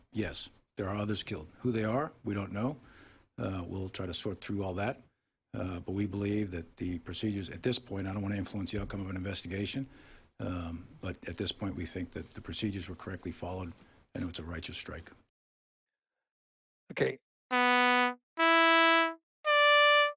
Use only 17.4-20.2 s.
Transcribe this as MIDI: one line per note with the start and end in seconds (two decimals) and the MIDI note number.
17.52 18.09 59
18.40 19.11 64
19.46 20.08 74